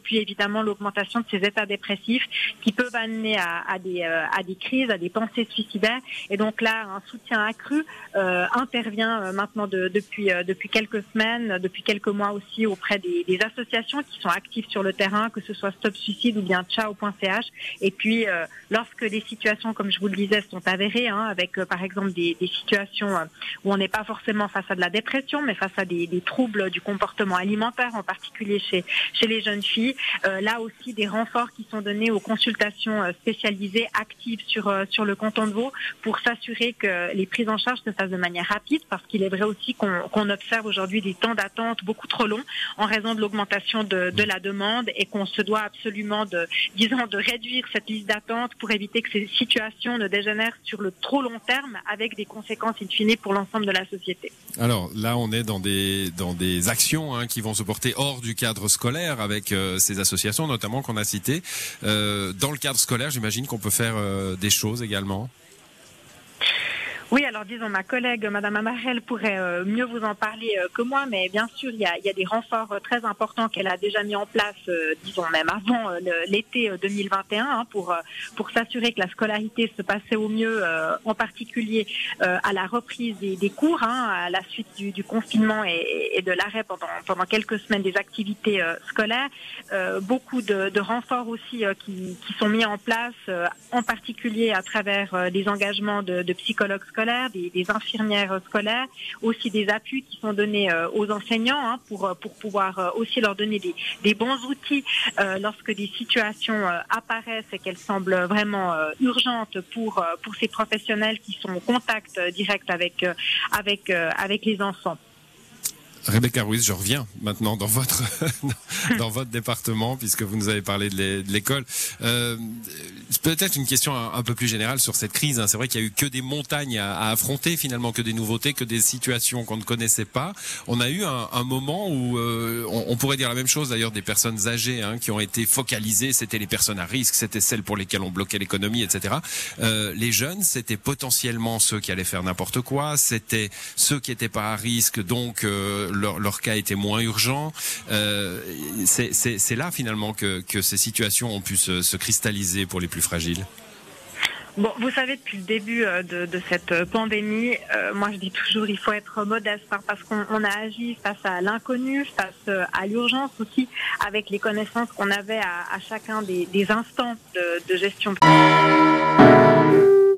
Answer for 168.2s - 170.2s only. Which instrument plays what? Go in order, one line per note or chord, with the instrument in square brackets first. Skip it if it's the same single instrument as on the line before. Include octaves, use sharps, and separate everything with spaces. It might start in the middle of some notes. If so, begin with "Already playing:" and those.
[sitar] D#2 D#3 [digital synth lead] B5
[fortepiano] B2 D3 G#3 [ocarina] E5
[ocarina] G4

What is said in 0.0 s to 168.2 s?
puis évidemment l'augmentation de ces états dépressifs qui peuvent amener à, des, euh, à des crises, à des pensées suicidaires. Et donc là, un soutien accru euh, intervient euh, maintenant de, depuis, depuis quelques semaines, depuis quelques mois aussi auprès des, des, associations qui sont actives sur le terrain, que ce soit Stop Suicide ou bien Ciao.ch. Et puis, lorsque les situations, comme je vous le disais, sont avérées, hein, avec par exemple des, des situations où on n'est pas forcément face à de la dépression, mais face à des, des troubles du comportement alimentaire, en particulier chez, chez les jeunes filles, là aussi des renforts qui sont donnés aux consultations euh, spécialisées actives sur euh, sur le canton de Vaud pour s'assurer que les prises en charge se fassent de manière rapide parce qu'il est vrai aussi qu'on observe aujourd'hui des temps d'attente beaucoup trop longs en raison de l'augmentation de, la demande et qu'on se doit absolument de disons de réduire cette liste d'attente pour éviter que ces situations ne dégénèrent sur le trop long terme avec des conséquences in fine pour l'ensemble de la société. Alors là on est dans des dans des actions hein, qui vont se porter hors du cadre scolaire avec euh, ces associations notamment qu'on a cité. Euh, dans le cadre scolaire, j'imagine qu'on peut faire euh, des choses également. Oui, alors disons, ma collègue, Madame Amarel, pourrait euh, mieux vous en parler euh, que moi, mais bien sûr, il y a, il y a des renforts euh, très importants qu'elle a déjà mis en place, disons même avant l'été 2021, hein, pour pour s'assurer que la scolarité se passait au mieux, en particulier à la reprise des, des cours, hein, à la suite du, du confinement et, et de l'arrêt pendant pendant quelques semaines des activités scolaires. beaucoup de, de, renforts aussi qui, qui, sont mis en place, en particulier à travers des engagements de, de psychologues scolaires, des, des, infirmières scolaires, aussi des appuis qui sont donnés euh, aux enseignants hein, pour euh, pour pouvoir euh, aussi leur donner des, des bons outils euh, lorsque des situations euh, apparaissent et qu'elles semblent vraiment euh, urgentes pour pour ces professionnels qui sont en contact direct avec avec avec les enfants. Rebecca Ruiz, je reviens maintenant dans votre dans votre département puisque vous nous avez parlé de l'école. Euh, Peut-être une question un, peu plus générale sur cette crise. Hein. C'est vrai qu'il y a eu que des montagnes à, affronter finalement, que des nouveautés, que des situations qu'on ne connaissait pas. On a eu un, moment où euh, on, on, pourrait dire la même chose d'ailleurs des personnes âgées hein, qui ont été focalisées. C'était les personnes à risque, c'était celles pour lesquelles on bloquait l'économie, etc. Euh, les jeunes, c'était potentiellement ceux qui allaient faire n'importe quoi. C'était ceux qui n'étaient pas à risque, donc euh, leur, cas était moins urgent. Euh, c'est là finalement que, ces situations ont pu se cristalliser pour les plus fragiles. Bon, vous savez, depuis le début euh, de, de cette euh, pandémie, euh, moi je dis toujours il faut être modeste hein, parce qu'on a agi face à l'inconnu, face à l'urgence aussi, avec les connaissances qu'on avait à, à, chacun des, des instants de, de, gestion de